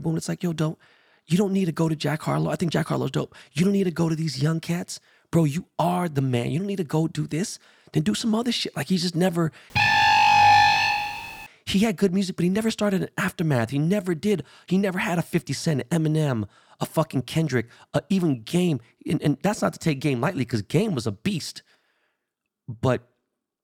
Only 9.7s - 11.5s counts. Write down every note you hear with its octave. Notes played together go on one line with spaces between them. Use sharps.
G#5 A5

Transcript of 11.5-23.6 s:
he had good music, but he never started an aftermath. He never did. He never had a 50 Cent, Eminem, a fucking Kendrick, a even Game. And, and that's not to take Game lightly because Game was a beast. But